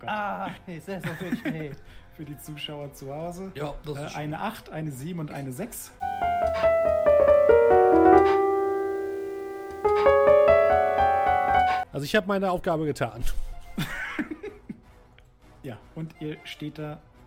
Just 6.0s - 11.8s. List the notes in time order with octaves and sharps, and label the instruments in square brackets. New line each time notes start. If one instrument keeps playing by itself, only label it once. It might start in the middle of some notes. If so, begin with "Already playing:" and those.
Already playing: [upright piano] F#5 G5
F5
E5
E5
D#5
D5
C#5
D5
A#4
F#4
E4
F#4
G4
G#4
C#5
D5
E5
F#5
G5
F#5
G5
F#5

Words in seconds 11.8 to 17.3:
Also ich habe meine Aufgabe getan. ja, und ihr steht da